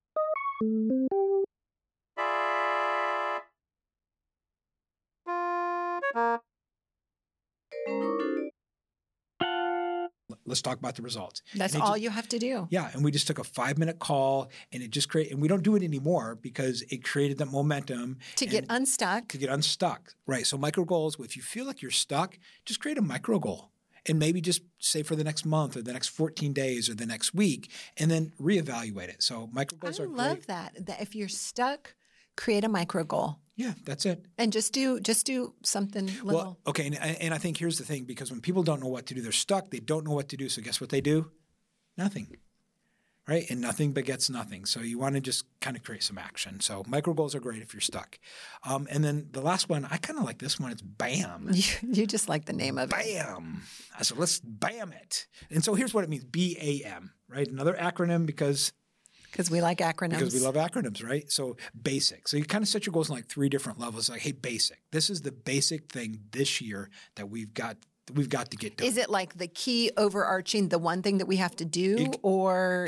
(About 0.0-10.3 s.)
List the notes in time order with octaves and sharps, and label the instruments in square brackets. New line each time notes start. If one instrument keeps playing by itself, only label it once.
[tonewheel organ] D#5
C#6
A3
C4
G4
[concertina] F4 G#4 D5 E5 B5
[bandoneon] F4
C#5
A#3
[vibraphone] A#4 C5 D5
G#3 C#4 A#4 C5 A#5
D#4 E4 A#4 C#5 C#6 D6
C#4 D#4 F4 F#4 A4 C5
D5
[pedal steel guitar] F4 F#5 A5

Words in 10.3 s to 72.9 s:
Let's talk about the results. That's all ju- you have to do. yeah, and we just took a five minute call, and it just created. And we don't do it anymore because it created that momentum To get unstuck. to get unstuck. Right. So micro goals. If you feel like you're stuck, just create a micro goal, and maybe just say for the next month or the next 14 days or the next week, and then reevaluate it. So micro goals I are love great. that. That if you're stuck, create a micro goal. Yeah, that's it. And just do just do something little. Well, okay, and, and I think here's the thing: because when people don't know what to do, they're stuck. They don't know what to do. So guess what they do? Nothing, right? And nothing begets nothing. So you want to just kind of create some action. So micro goals are great if you're stuck. Um, and then the last one, I kind of like this one. It's BAM. you, you just like the name of it. Bam. I said, let's bam it. And so here's what it means: B A M, right? Another acronym because Because we like acronyms. because we love acronyms, right? So basic. So you kind of set your goals in like three different levels. Like, hey, basic. This is the basic thing this year that we've got we've got to get done. Is it like the key overarching, the one thing that we have to do, or